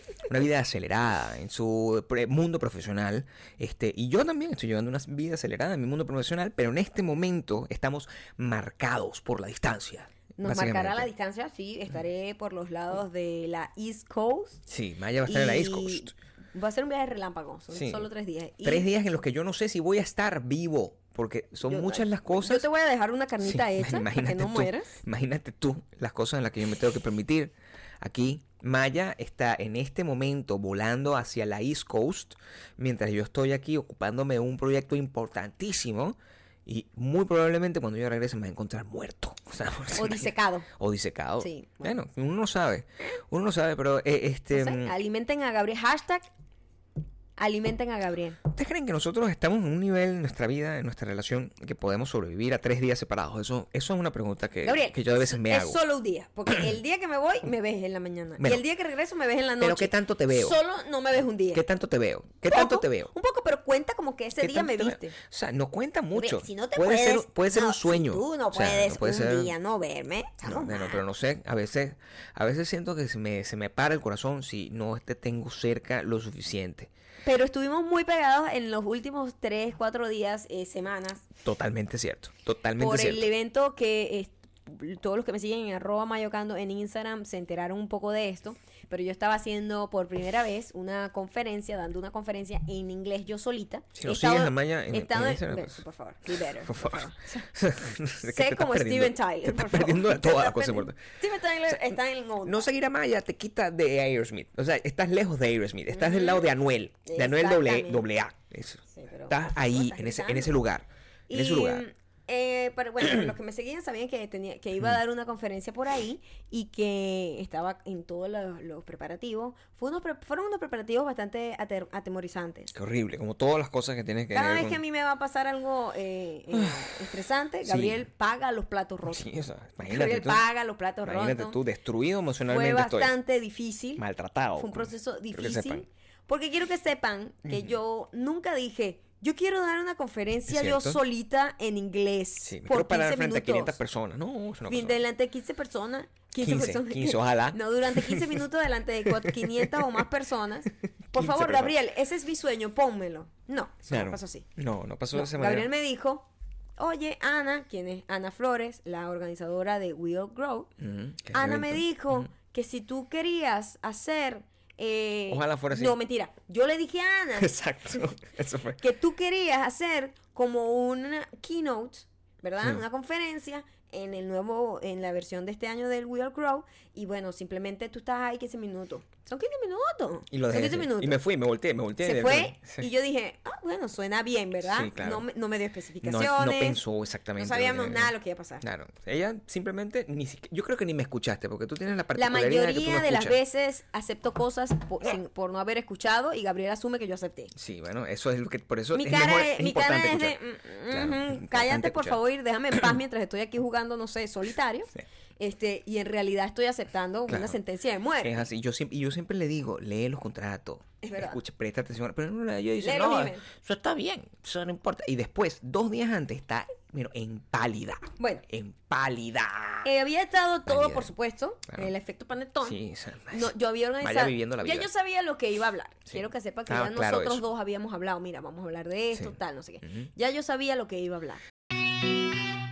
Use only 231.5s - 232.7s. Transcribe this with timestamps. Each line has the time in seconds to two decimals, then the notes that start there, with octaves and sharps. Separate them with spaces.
231.71 B2 F#4
232.02 F#3 B3 E4 F#4
232.33 B2 G4